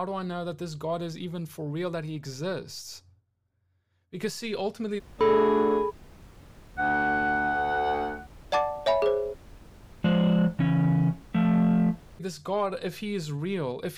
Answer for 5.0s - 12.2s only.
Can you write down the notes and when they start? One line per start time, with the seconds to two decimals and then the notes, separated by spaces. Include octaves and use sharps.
5.21 A3 D4 F#4 G#4 A4 B5
6.78 D2 F#5
8.52 D5 F#5 A5 D6 A6
8.86 C#5 E5 G#5 B5
9.02 G#4 C5
10.04 F3 G#3 C5 D5
10.59 C#3 E3 C#4
11.34 F3 A3